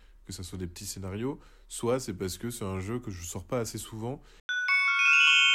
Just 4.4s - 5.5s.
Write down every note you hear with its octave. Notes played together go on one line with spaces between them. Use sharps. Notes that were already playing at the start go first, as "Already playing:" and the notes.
F#6
C#6 C#7
F6
D#7
F6 E7
F7
F#7
C#6 G7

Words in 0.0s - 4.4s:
que ça soit des petits scénarios, soit c'est parce que c'est un jeu que je sors pas assez souvent